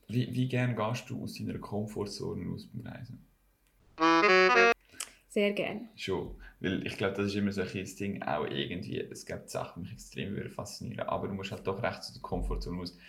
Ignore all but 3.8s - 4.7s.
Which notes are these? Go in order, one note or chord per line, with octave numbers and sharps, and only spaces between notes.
E3
G#3
F#3
B3
F#3 A#3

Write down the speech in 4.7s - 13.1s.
Sehr gerne. Schon. Weil ich glaube, das ist immer so ein Ding, auch irgendwie, es gibt Sachen, die mich extrem faszinieren aber du musst halt doch recht zu der Komfortzone aus.